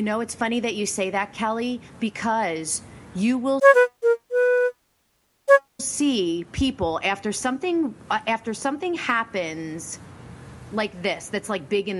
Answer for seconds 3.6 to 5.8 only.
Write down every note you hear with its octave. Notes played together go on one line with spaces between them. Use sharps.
C#5
B4
A#4
B4
C#5